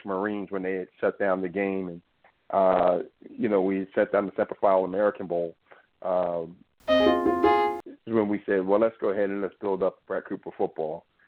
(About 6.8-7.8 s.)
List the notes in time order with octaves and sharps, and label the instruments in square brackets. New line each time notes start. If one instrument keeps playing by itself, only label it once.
[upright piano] C4 [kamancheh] D#5
[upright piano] G#4
F4
F4
[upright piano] F4 [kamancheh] G#4